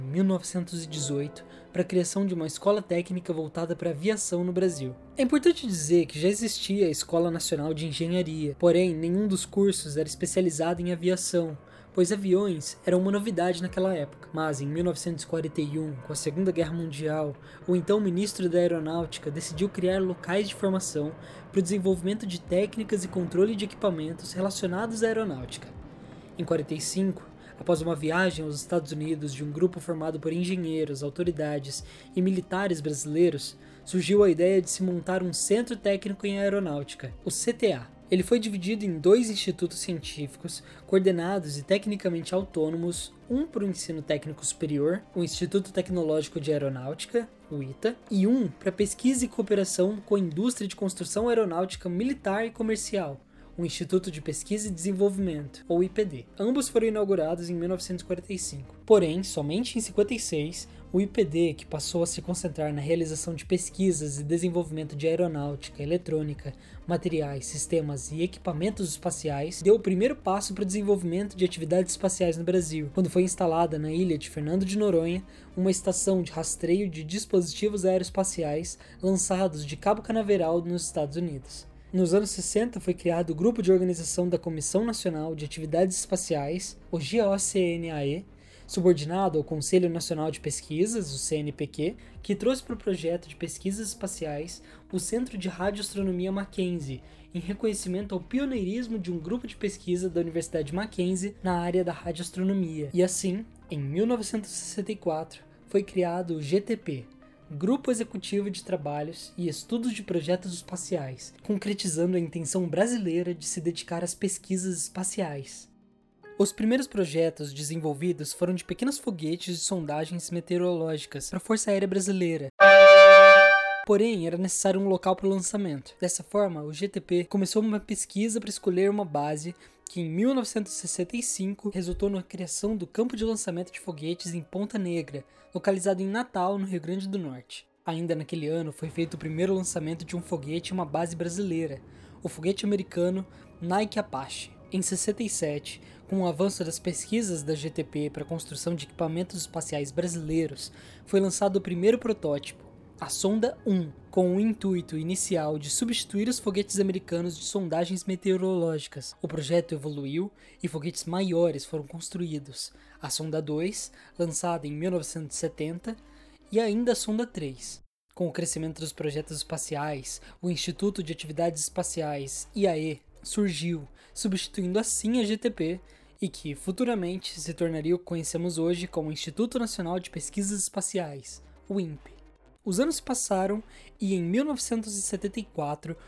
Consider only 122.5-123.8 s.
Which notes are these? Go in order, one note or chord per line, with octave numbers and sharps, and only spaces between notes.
D5 G5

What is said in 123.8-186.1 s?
porém era necessário um local para o lançamento. Dessa forma, o GTP começou uma pesquisa para escolher uma base que em 1965 resultou na criação do campo de lançamento de foguetes em Ponta Negra, localizado em Natal, no Rio Grande do Norte. Ainda naquele ano foi feito o primeiro lançamento de um foguete em uma base brasileira, o foguete americano Nike Apache. Em 67, com o avanço das pesquisas da GTP para a construção de equipamentos espaciais brasileiros, foi lançado o primeiro protótipo, a Sonda 1, com o intuito inicial de substituir os foguetes americanos de sondagens meteorológicas. O projeto evoluiu e foguetes maiores foram construídos. A Sonda 2, lançada em 1970, e ainda a Sonda 3. Com o crescimento dos projetos espaciais, o Instituto de Atividades Espaciais, IAE, surgiu, substituindo assim a GTP e que futuramente se tornaria o que conhecemos hoje como Instituto Nacional de Pesquisas Espaciais, o INPE. Os anos passaram e em 1974